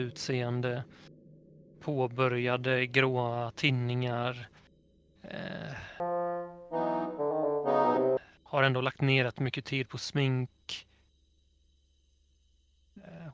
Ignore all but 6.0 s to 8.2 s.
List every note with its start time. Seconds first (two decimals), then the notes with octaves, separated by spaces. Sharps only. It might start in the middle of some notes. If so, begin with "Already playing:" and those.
Already playing: F3
6.72 E3 F#3 B3 D#4
7.19 D3
7.31 D#3
7.43 D3
7.65 C#3 F#3 B3 D#4
7.85 B2
7.95 C3